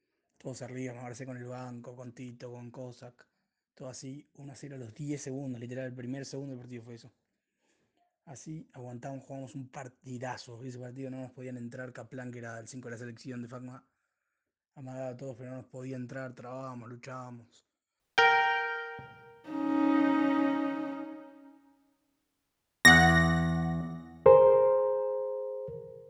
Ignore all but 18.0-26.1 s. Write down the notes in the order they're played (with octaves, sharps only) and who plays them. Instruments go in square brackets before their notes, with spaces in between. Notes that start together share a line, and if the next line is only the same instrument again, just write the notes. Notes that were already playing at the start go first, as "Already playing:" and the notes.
[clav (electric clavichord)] A#4 G5
[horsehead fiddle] C#4 D#4
[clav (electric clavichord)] E2 [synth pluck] F#5 A#6
[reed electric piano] G#4 A#4 C5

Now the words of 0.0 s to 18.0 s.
Todos arriba, me abracé con el banco, con Tito, con Cossack, todo así, 1 a 0 a los 10 segundos, literal, el primer segundo del partido fue eso. Así aguantamos, jugamos un partidazo. Ese partido no nos podían entrar. Kaplan, que era el 5 de la selección de Facma, amagaba a todos, pero no nos podía entrar, trabábamos, luchábamos.